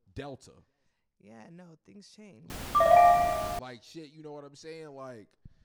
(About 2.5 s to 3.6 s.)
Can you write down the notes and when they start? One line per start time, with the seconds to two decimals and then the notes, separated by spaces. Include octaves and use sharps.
2.75 D6
2.80 E5
2.86 D#5
2.91 F5
2.96 G#5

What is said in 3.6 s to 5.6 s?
Like shit, you know what I'm saying? Like,